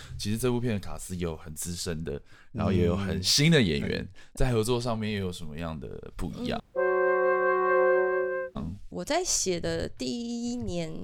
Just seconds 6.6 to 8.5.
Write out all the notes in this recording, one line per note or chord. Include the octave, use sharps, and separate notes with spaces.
F#3 F#4 C5